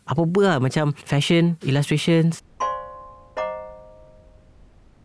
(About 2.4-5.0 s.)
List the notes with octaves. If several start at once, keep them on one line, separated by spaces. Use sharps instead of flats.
C5 D5 F5 G#5 C6 C#6
C5 D#5 F#5 A#5 D6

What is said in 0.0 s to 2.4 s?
Apa-apa lah Macam fashion Illustrations